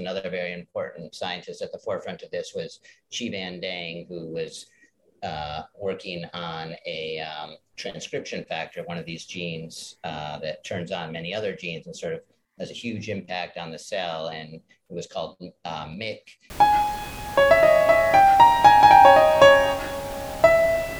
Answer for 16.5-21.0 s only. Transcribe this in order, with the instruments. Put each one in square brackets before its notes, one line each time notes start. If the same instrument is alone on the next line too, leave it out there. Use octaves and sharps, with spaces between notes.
[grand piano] G#5
C#5
E5
D#5
E5
G5
A#5
G#5
G#5
G5
C#5
D#5
C#5
E5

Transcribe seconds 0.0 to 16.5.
Another very important scientist at the forefront of this was Chi Van Dang, who was uh, working on a um, transcription factor, one of these genes uh, that turns on many other genes and sort of has a huge impact on the cell. And it was called uh.